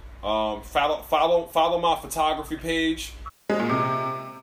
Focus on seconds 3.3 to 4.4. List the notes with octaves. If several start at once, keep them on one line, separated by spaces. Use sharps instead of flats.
G#3
A#2
C3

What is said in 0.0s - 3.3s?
Um, follow follow follow my photography page,